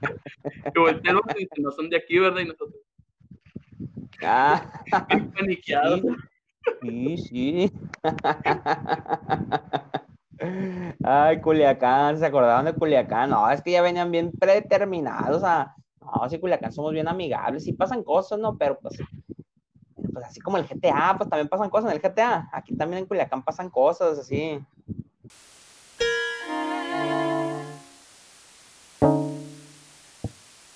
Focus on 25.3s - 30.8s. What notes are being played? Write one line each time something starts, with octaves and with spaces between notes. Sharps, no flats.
A#4 B5 G#6
C#4 D#4 F4
D3 E4
D3 C#4 D#4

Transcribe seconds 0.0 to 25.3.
y volteamos y no son de aquí, ¿verdad? Y nosotros. Ah. Bien paniqueados. Sí, sí. Ay, Culiacán, se acordaban de Culiacán. No, es que ya venían bien predeterminados a. No, sí, Culiacán somos bien amigables. Sí pasan cosas, ¿no? Pero pues, pues así como el GTA, pues también pasan cosas en el GTA. Aquí también en Culiacán pasan cosas así.